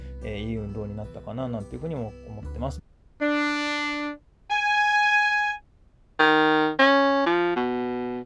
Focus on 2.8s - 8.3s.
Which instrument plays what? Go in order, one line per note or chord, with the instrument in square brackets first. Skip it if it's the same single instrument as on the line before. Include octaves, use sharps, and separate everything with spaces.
[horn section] D4
G#5
[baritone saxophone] D#3
C#4
F3
B2